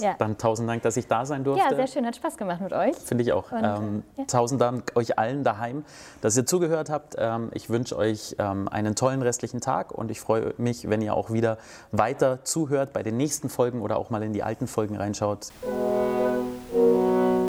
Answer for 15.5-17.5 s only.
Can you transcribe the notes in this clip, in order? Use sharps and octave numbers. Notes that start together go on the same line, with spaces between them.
B2 G#3 B3 B4
B4
B2 F#3 B3 A#4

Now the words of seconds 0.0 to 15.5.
Ja. Dann tausend Dank, dass ich da sein durfte. Ja, sehr schön, hat Spaß gemacht mit euch. Finde ich auch. Und, ähm, ja. Tausend Dank euch allen daheim, dass ihr zugehört habt. Ähm, ich wünsche euch ähm, einen tollen restlichen Tag und ich freue mich, wenn ihr auch wieder weiter zuhört bei den nächsten Folgen oder auch mal in die alten Folgen reinschaut.